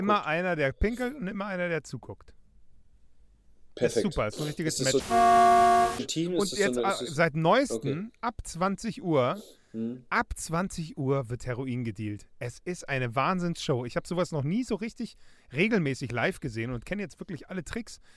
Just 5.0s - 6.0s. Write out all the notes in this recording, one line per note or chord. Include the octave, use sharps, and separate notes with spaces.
A#3 F#4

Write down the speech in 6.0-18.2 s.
so ein Team? Und das so jetzt eine- ah, das- seit neuestem, Okay. ab 20 Uhr, Hm. ab 20 Uhr wird Heroin gedealt. Es ist eine Wahnsinnsshow. Ich habe sowas noch nie so richtig regelmäßig live gesehen und kenne jetzt wirklich alle Tricks